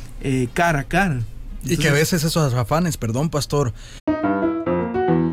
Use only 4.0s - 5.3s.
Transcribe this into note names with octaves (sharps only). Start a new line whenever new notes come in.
D#4
G2
E4
F2
A#3
F#4
E2